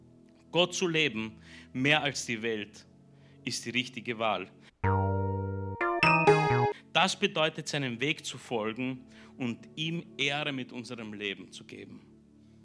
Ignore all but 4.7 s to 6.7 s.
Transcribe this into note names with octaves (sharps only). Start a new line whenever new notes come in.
G2 A#4
F4 D5
E3 D#4 D#7 E7
D#3 G#4
B2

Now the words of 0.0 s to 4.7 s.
Gott zu leben, mehr als die Welt, ist die richtige Wahl.